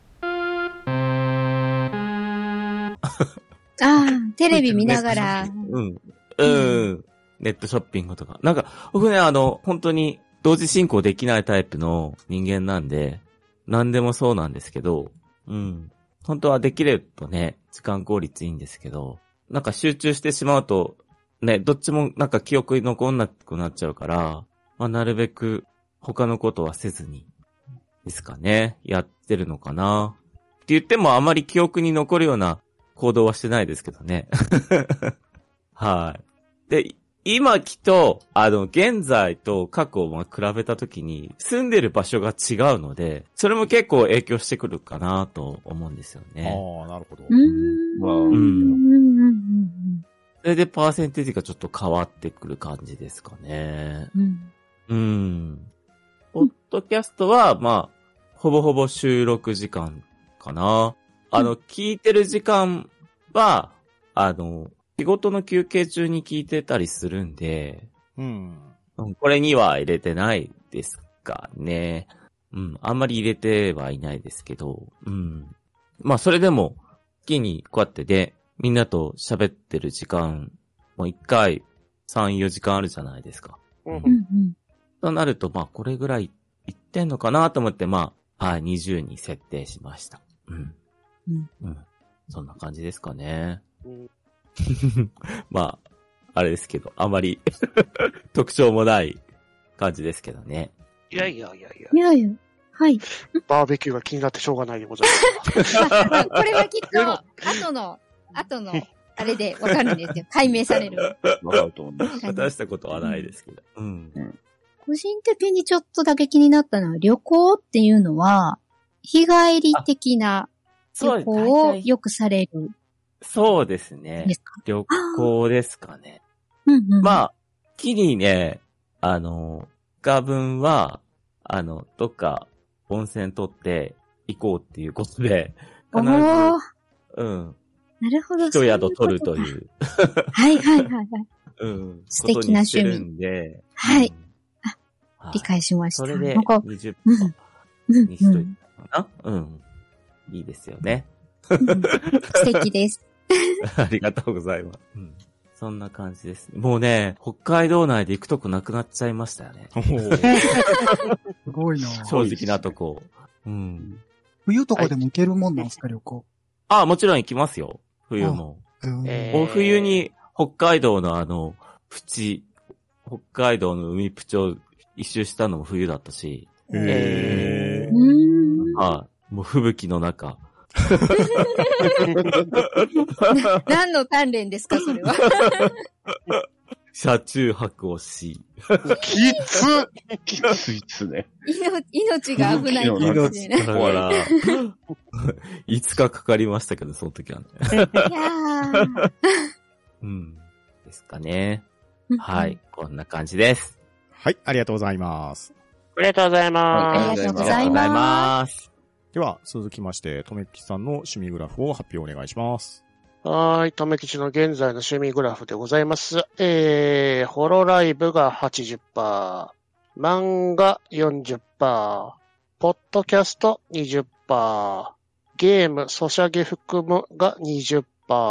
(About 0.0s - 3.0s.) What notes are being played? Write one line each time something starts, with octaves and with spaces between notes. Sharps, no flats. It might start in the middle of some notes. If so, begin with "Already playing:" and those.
F4
C3
G#3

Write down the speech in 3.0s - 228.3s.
ああ、テレビ見ながら。うん。うん。ネットショッピングとか。なんか、僕ね、あの、本当に同時進行できないタイプの人間なんで、何でもそうなんですけど、うん。本当はできるとね、時間効率いいんですけど、なんか集中してしまうと、ね、どっちもなんか記憶に残んなくなっちゃうから、まあ、なるべく他のことはせずに、ですかね。やってるのかな。って言ってもあまり記憶に残るような行動はしてないですけどね。はい。で、今きっと、あの、現在と過去をまあ比べたときに、住んでる場所が違うので、それも結構影響してくるかなと思うんですよね。ああ、なるほど。うーん。まあうんうんうんそれでパーセンテージがちょっと変わってくる感じですかね。うんうんうん。ポッドキャストは、まあ、ほぼほぼ収録時間かな。あの、聞いてる時間は、あの、仕事の休憩中に聞いてたりするんで、うん。うんこれには入れてないですかね。うん、あんまり入れてはいないですけど、うん。まあ、それでも、月にこうやってで、みんなと喋ってる時間、もう一回、3、4時間あるじゃないですか。うんうんうんとなると、まあ、これぐらい いってんのかなと思って、まあ、はい、20に設定しました。うん。うん。うん。そんな感じですかね。うんまあ、あれですけど、あまり特徴もない感じですけどね。いやいやいやいやい。やいや。はい。バーベキューが気になってしょうがないでございます。ま あこれはきっと、後の、後の、あれでわかるんですよ。解明される。わかると思います。渡したことはないですけど。うん。個人的にちょっとだけ気になったのは、旅行っていうのは、日帰り的な旅行をよくされるんそうですねで。すか？旅行ですかね。うんうん。まあ、木にね、あの、ガ分は、あの、どっか温泉取って行こうっていうことで、お必ず、ーうん、なるほど。一宿取るとう。いう、はいはいはいはい。うん、素敵な趣味で、はいうんあはい理解しました。それでなんか20%うん うんにしというんたかな？うん。いいですよね。うん素敵です。ありがとうございます。うん。そんな感じです。もうね、北海道内で行くとこなくなっちゃいましたよね。すごいな正直なとこ。うん。冬とかでも行けるもんなんですか、旅行？あ、もちろん行きますよ。冬も。お冬に北海道のあの、淵、北海道の海プチを一周したのも冬だったし、へうーん。はい。もう吹雪の中。何の鍛錬ですか、それは。車中泊をし、きつきついっすね。命命が危ないかもしれない。いだから、5日かかりましたけど、その時はね。やーうん。ですかね。はい。。こんな感じです。はい、ありがとうございます。ありがとうございます。ありがとうごあざいます。では、続きまして、とめきさんの趣味グラフを発表お願いします。はい。とめきちの現在の趣味グラフでございます。えー、ホロライブが80%、漫画40%、ポッドキャスト20%、ゲーム、ソシャゲ含むが20%、